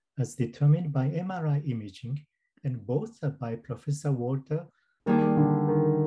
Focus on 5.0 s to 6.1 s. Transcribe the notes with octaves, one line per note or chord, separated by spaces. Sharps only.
D#3 G3 A#3 D4 G#4
D3
D#3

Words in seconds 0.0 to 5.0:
as determined by MRI imaging, and both are by Professor Walter